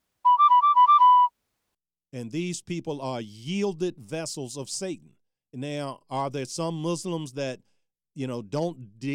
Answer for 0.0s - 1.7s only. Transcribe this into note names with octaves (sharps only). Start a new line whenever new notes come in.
B5
D6
B5
D6
B5
D6
B5